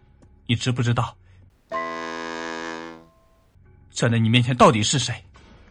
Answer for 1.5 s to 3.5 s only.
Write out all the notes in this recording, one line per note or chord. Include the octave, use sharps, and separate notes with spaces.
E2 E5 C6 B6